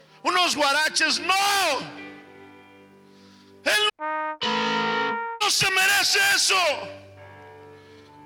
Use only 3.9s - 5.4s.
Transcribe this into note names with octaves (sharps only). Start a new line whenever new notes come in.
D#4
A3 A#4 B4